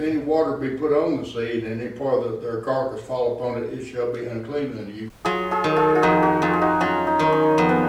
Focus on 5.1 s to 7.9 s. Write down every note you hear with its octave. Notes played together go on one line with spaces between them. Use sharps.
F#3 F4 G#4
F4 G#4
D#3
F4 G#4
F4
F2 D#4 F#4
F#4 A#4
F2 F4 G#4
G#4
D#4 F#4
F#3 C#4 F4
D#4
D#3 D#4
C#4
F2 B3
B3